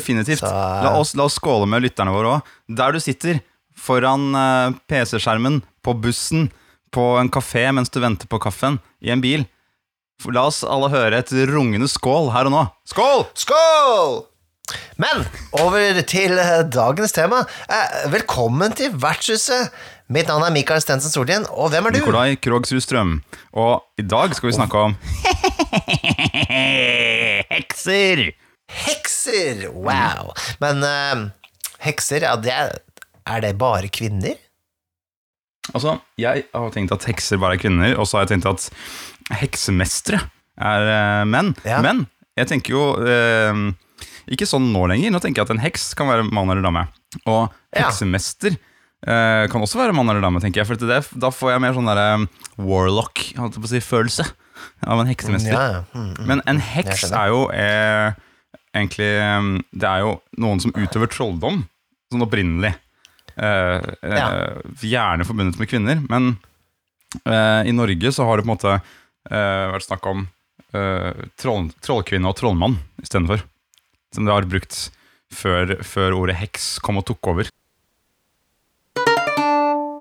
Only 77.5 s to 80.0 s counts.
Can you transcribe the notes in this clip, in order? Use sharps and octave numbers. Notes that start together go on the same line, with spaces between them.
B4
A#4
F5
D5
D4